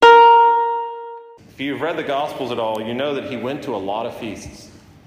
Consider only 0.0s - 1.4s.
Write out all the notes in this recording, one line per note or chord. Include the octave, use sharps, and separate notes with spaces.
A#4